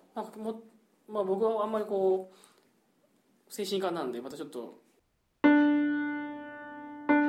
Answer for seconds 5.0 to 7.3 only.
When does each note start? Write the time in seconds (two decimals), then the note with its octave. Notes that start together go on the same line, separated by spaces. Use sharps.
5.44 D4
7.09 D4